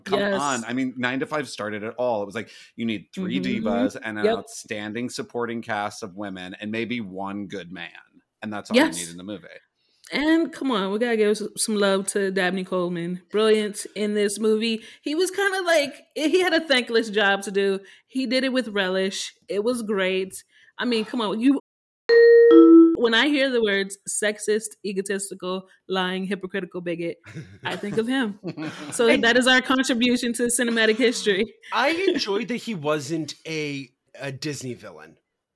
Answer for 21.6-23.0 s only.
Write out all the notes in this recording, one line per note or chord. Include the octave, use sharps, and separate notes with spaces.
A#4
E4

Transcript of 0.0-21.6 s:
Come Yes. on! I mean, Nine to Five started it all. It was like you need 3 Mhm. divas and an Yep. outstanding supporting cast of women, and maybe one good man, and that's all Yes. you need in the movie. And come on, we gotta give some love to Dabney Coleman. Brilliant in this movie. He was kind of like he had a thankless job to do. He did it with relish. It was great. I mean, come on, you.